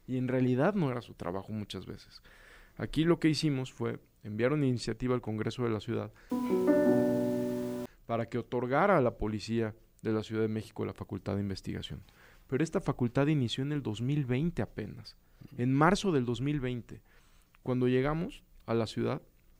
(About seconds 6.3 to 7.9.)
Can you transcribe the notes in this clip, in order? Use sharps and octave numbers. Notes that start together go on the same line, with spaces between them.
B3
F#3
D4
B2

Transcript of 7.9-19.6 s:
para que otorgara a la policía de la Ciudad de México la facultad de investigación. Pero esta facultad inició en el 2020 apenas, en marzo del 2020. Cuando llegamos a la ciudad,